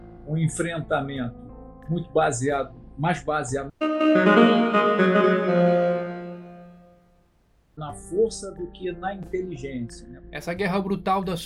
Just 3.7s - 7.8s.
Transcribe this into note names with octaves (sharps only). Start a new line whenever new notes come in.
D#4
D#4
F#3
G#3
A#3
G#3
F#3
G#3
F#3
F3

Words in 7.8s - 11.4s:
na força do que na inteligência. Né? Essa guerra brutal das